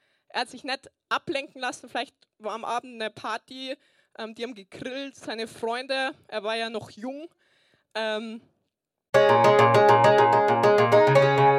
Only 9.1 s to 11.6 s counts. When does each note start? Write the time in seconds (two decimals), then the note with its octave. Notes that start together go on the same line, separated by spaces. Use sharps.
9.14 G#3 C#4
9.29 A#2
9.44 G#3
9.59 A#2
9.74 G#3
9.89 A#2
10.04 G#3
10.18 A#2
10.33 G#3
10.48 A#2
10.63 G#3
10.78 A#2
10.92 G#3 D#4
11.07 C#3
11.15 C#4
11.22 G#3
11.38 C#3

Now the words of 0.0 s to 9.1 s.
Er hat sich nicht ablenken lassen, vielleicht war am Abend eine Party, ähm, die haben gegrillt, seine Freunde, er war ja noch jung. Ähm,